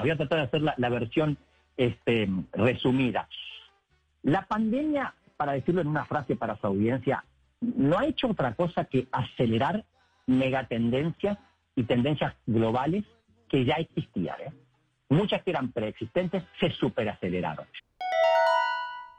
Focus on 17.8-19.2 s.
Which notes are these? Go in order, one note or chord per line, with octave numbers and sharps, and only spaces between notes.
F#5
E5
A#5
F#6
B5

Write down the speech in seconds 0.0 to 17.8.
Voy a tratar de hacer la, la versión este, resumida. La pandemia para decirlo en una frase para su audiencia, no ha hecho otra cosa que acelerar megatendencias y tendencias globales que ya existían. ¿eh? Muchas que eran preexistentes se superaceleraron.